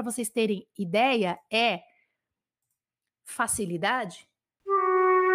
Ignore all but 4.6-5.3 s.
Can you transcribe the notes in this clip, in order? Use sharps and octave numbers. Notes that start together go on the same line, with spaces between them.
G4
F#4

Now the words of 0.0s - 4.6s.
vocês terem ideia, é facilidade.